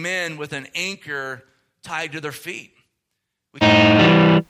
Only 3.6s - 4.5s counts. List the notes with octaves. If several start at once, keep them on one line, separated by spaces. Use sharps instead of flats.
A2 D#4
E3 G3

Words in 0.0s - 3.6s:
men with an anchor tied to their feet. We